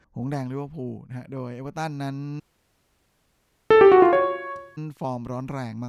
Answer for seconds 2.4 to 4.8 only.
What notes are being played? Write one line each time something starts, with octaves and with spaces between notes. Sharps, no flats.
A4
G4
F#4
F4
C#5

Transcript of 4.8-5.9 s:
ฟอร์มร้อนแรง